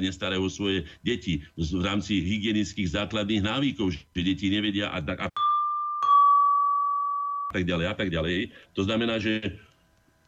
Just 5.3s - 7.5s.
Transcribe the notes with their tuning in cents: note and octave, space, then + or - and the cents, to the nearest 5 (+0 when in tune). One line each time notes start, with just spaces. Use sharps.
D6 +20
D6 -45